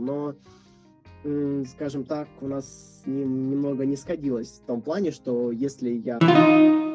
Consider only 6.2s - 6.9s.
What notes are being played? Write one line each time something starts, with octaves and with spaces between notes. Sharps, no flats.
E3
F4
D#4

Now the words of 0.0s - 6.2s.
Но скажем так, у нас немного не сходилось в том плане, что если я...